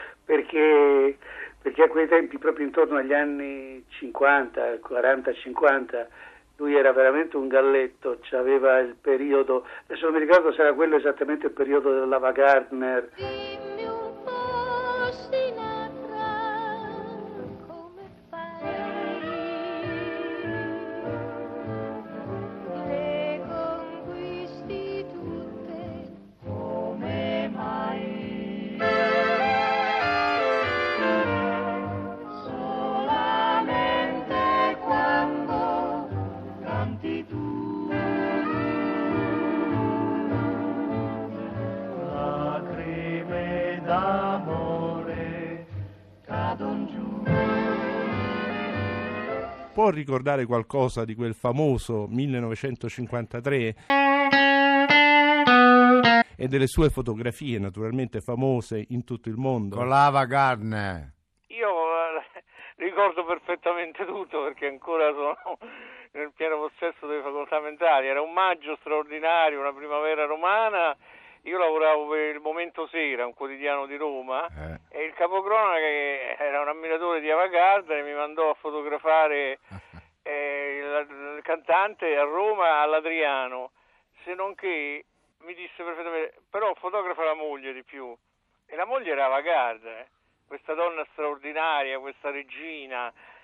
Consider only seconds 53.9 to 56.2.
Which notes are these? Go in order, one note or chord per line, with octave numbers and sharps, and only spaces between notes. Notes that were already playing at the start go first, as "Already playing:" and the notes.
Already playing: C#4
C#4
D4
B3
A#3